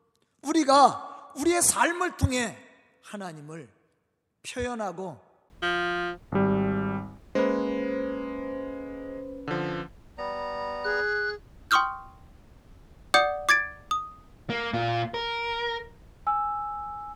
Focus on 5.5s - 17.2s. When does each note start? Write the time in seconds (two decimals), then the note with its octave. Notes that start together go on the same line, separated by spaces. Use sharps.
5.62 F3
6.32 G#1 G3
7.35 G#3 A#3 C#4 B4 C5
9.47 D3 F3
10.18 G3 B3 A#5
10.84 G#4 F#6
11.71 G5 C6 C#6 D#6 F6 G6
13.14 D5 F#5 D6 D#6 G6 C#7
13.49 D6 G#6 A6 D7
13.91 D#6
14.50 A#3
14.73 A#2 F4
15.14 A#4
16.27 G#5 E6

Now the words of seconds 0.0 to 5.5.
우리가 우리의 삶을 통해 하나님을 표현하고